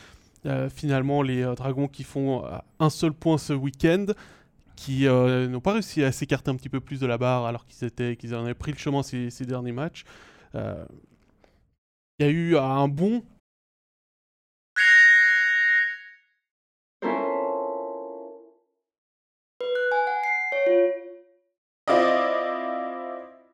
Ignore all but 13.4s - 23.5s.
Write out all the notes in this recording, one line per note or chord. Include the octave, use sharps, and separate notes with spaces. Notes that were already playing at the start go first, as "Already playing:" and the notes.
F#6 G#6 A#6 C7 C#7 F7
C#4 E4 F4 A4 A#4 C5
B4
F#6
G#5
F#5
C7
C#5
F4
C4 E4 F4 D5 D#5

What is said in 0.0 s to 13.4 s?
Euh, finalement, les Dragons qui font un seul point ce week-end, qui euh, n'ont pas réussi à s'écarter un petit peu plus de la barre alors qu'ils étaient qu'ils en avaient pris le chemin ces, derniers matchs. Euh, Il y a eu un bon,